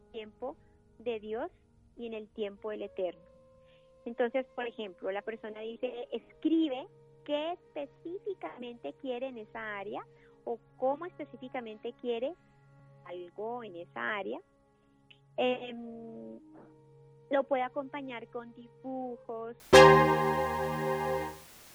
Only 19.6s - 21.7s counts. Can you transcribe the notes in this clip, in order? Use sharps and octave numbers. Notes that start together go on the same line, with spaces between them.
D#2 G4 C5 G#5 A#5 C6